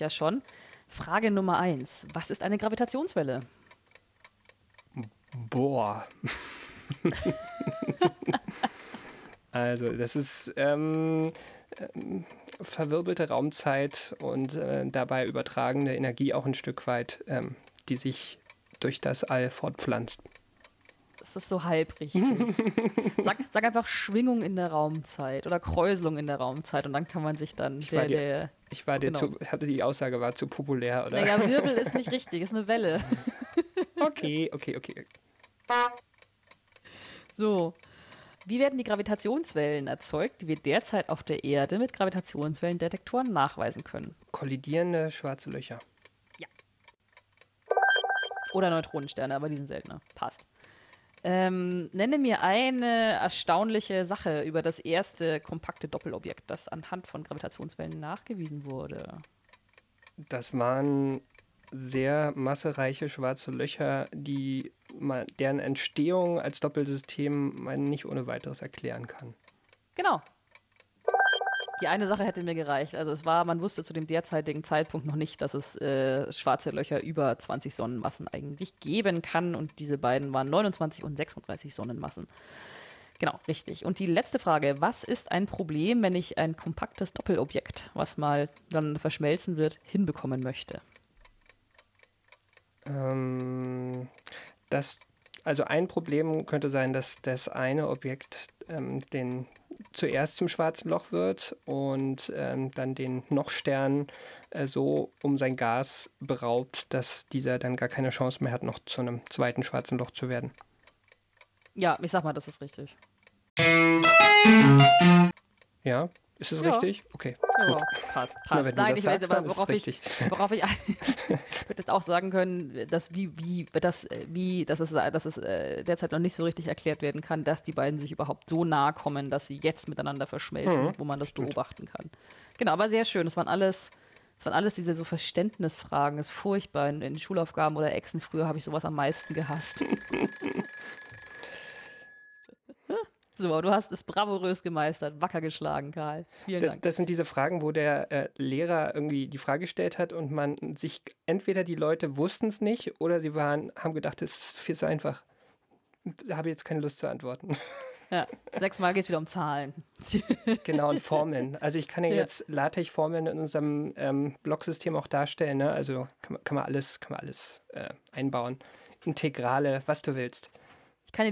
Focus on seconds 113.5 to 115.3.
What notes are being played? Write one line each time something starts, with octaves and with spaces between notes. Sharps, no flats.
E3
E5
G#4
A3
C#3
F5
F3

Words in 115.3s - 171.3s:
Ja, ist es Ja. richtig? Okay. Ja, passt, Na, passt. du Nein, das ich weiß, sagst, aber ist es worauf ich, worauf ich hättest auch sagen können, dass wie, wie, das, äh, wie, dass es, dass es äh, derzeit noch nicht so richtig erklärt werden kann, dass die beiden sich überhaupt so nahe kommen, dass sie jetzt miteinander verschmelzen, Mhm, wo man das beobachten kann. Genau, aber sehr schön. Es waren alles, es waren alles diese so Verständnisfragen. Das ist furchtbar. In, in Schulaufgaben oder Exen früher habe ich sowas am meisten gehasst. So, du hast es bravourös gemeistert, wacker geschlagen, Karl. Vielen Das, Dank. das sind diese Fragen, wo der äh, Lehrer irgendwie die Frage gestellt hat und man sich entweder die Leute wussten es nicht oder sie waren, haben gedacht, es ist viel zu einfach. Da habe ich jetzt keine Lust zu antworten. Ja, sechsmal geht es wieder um Zahlen. genau, und Formeln. Also ich kann ja, Ja. jetzt LaTeX-Formeln in unserem ähm, Blocksystem auch darstellen. Ne? Also kann, man- kann man alles, kann man alles äh, einbauen. Integrale, was du willst. Ich kann dir